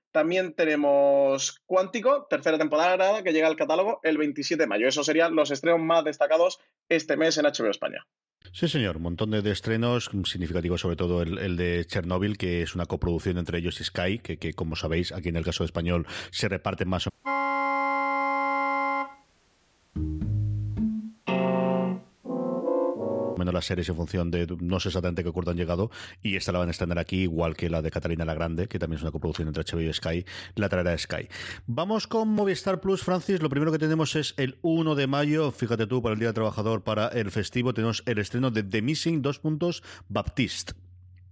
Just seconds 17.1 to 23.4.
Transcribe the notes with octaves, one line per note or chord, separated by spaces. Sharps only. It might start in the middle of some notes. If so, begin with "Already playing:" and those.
C#4 C6
D#2
G#1
A3
C3 F#3 A#3
E3 F#3 A3 B3 C4
C#4 D4 E4 F4 B4 C5
G#2 B2 A3 G4 A#4 C#5